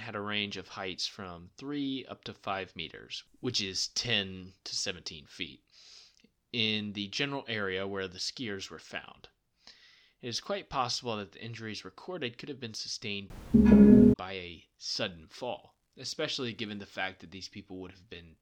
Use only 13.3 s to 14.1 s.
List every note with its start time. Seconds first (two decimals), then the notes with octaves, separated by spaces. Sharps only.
13.54 C#2
13.72 G#3
13.89 B2